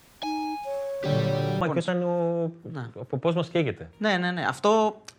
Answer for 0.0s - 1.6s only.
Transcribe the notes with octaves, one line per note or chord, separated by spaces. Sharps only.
D#4 G#5
C#5
A#2 D3 F#3 G4 D5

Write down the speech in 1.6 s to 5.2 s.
Ακόμα και προπόνηση. όταν ο, Ναι. ο ποπός μας καίγεται. Ναι, ναι, ναι. Αυτό